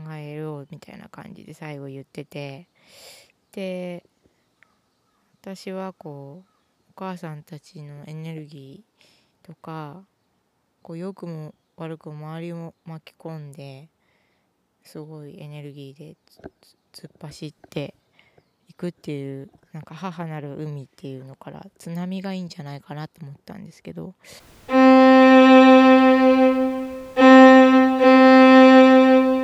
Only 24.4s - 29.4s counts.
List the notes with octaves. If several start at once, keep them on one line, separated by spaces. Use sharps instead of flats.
C4
C4
C4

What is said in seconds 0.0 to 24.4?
えようみたいな感じで最後言っててで私はこうお母さんたちのエネルギーとかこう良くも悪くも周りを巻き込んですごいエネルギーで突っ走っていくっていうなんか母なる海っていうのから津波がいいんじゃないかなと思ったんですけど、